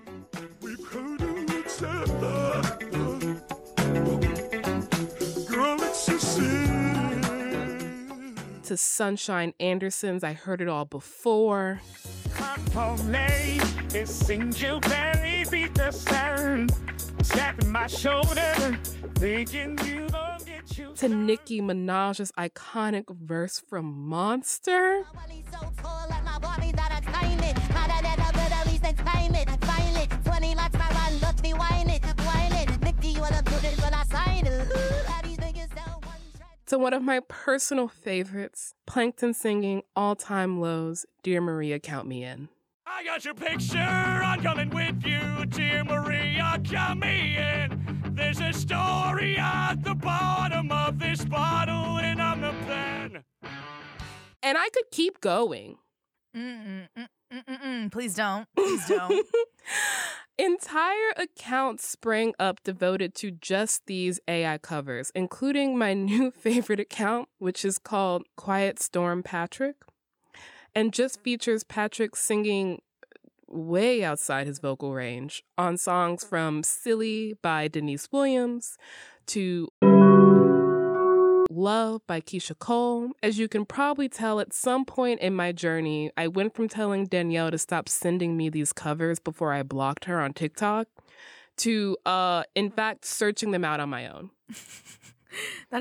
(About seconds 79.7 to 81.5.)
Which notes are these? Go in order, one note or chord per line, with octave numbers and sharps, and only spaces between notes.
D3 G3 C#4 E4 G4 B4
F#4
F#4